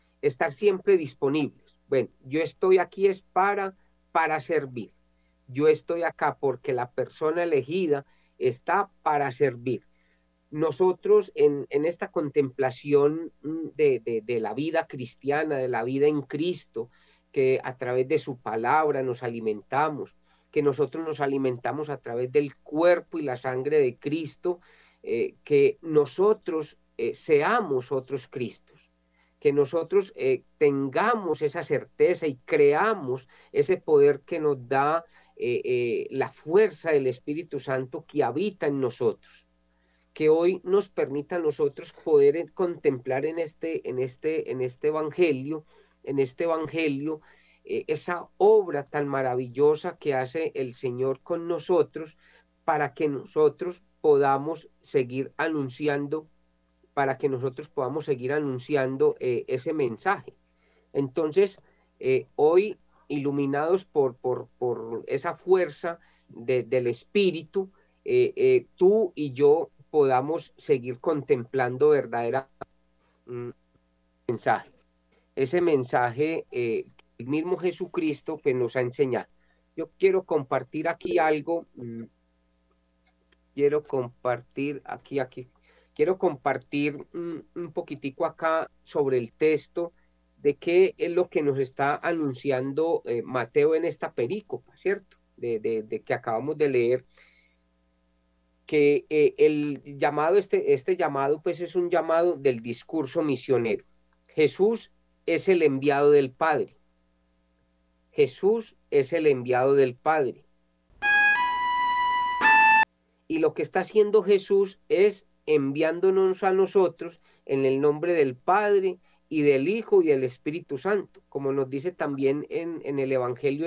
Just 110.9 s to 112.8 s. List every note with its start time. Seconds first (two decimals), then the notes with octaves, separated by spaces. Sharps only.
111.03 G#5
111.38 B5
112.41 A5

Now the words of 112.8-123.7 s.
Y lo que está haciendo Jesús es enviándonos a nosotros en el nombre del Padre y del Hijo y del Espíritu Santo, como nos dice también en, en el Evangelio